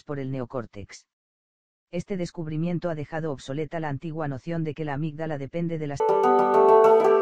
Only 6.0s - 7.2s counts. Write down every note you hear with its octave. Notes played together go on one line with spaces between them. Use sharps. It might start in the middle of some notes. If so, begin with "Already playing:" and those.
Already playing: A4 B4 D5
G3
B3
G3
A3
A3
A3
E4 G4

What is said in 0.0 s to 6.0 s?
por el neocórtex. Este descubrimiento ha dejado obsoleta la antigua noción de que la amígdala depende de las